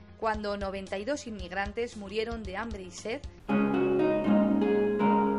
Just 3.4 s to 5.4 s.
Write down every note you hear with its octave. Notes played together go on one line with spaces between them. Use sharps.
C#2 C#3 G#3 C#4 G#4
F#4
D#4
A#2 G#3 C#4 D#4
G#4
C#2 C#3 G#3 C#4 A#4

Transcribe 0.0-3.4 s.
cuando 92 inmigrantes murieron de hambre y sed